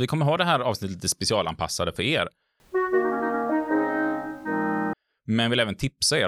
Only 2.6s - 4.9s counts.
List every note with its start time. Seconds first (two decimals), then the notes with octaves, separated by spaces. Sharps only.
2.73 F#4
2.92 D#3 A#3 F#4
3.02 D#4
3.11 C#4
3.20 D#4
3.29 C#4
3.49 D#4
3.68 C#3 G#3 C4 D#4
4.43 A#2 F3 G#3 C4 D#4